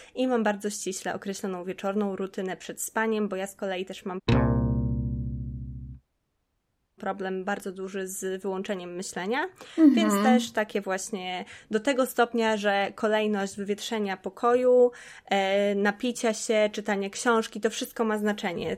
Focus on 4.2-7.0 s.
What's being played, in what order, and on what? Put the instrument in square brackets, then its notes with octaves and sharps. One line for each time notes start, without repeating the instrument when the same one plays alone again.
[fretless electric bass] C2 A#2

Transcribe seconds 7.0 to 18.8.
problem bardzo duży z wyłączeniem myślenia, mhm. więc też takie właśnie do tego stopnia, że kolejność wywietrzenia pokoju, e, napicia się, czytania książki, to wszystko ma znaczenie.